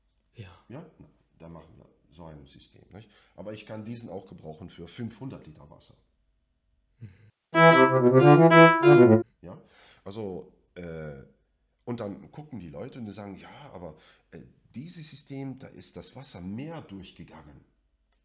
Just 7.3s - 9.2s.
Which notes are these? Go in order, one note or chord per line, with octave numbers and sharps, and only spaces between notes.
E3 E4
C3
C3
B2
C3
D3 F4
E3
E3 E4
D3 F4
B2
A2